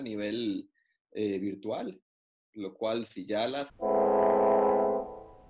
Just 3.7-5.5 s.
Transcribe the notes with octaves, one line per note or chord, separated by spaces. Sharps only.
A2 G#3 B3 C4 E4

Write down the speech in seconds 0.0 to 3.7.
a nivel eh, virtual lo cual si ya las